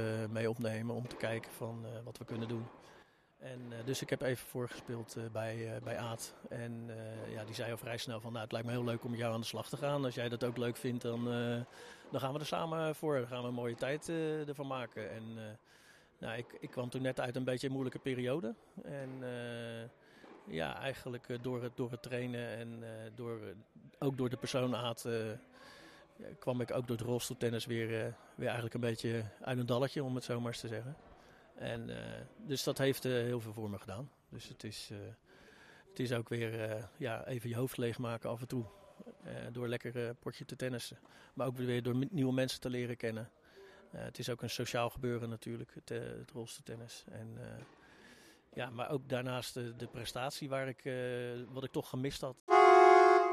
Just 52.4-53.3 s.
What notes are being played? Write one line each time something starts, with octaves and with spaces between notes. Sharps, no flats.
F4 F#4 G#4